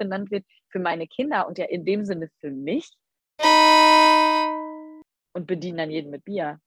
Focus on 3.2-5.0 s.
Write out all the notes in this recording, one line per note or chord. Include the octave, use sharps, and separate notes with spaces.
D#4 B5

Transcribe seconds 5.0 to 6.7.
und bediene dann jeden mit Bier.